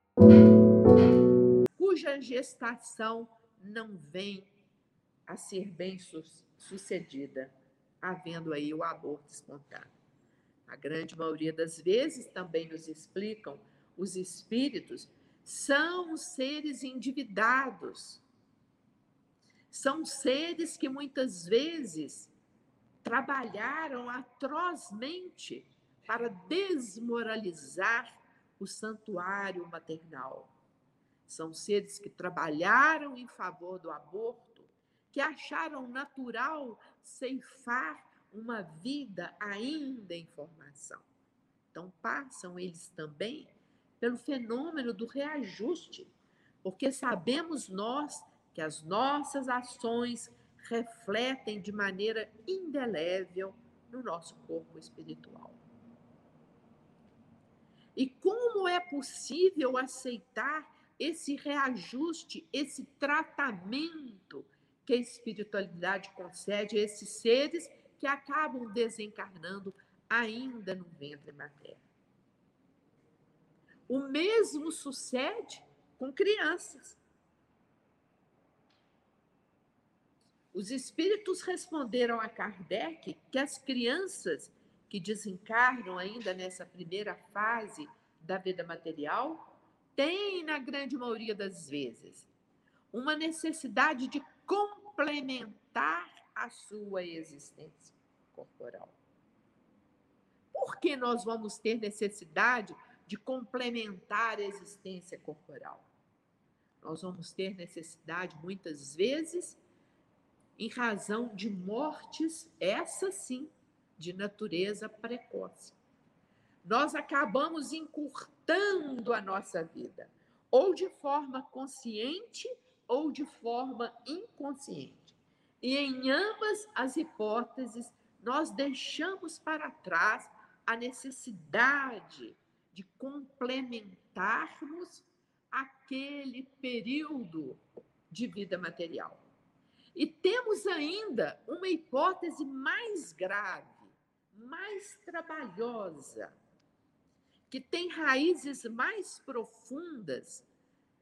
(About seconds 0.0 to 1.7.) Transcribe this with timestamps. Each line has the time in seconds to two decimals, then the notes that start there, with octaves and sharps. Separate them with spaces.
0.17 A2 F#3 B3
0.85 B2 F#3 B3 F#4 A4